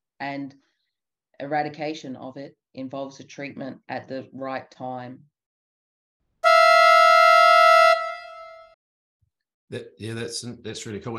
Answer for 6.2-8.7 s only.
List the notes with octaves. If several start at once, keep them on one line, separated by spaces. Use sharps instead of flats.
E5 F5